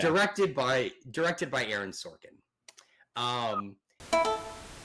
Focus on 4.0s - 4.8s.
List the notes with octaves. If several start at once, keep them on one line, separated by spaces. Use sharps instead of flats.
E4
A4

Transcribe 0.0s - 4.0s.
directed by directed by Aaron Sorkin. Um,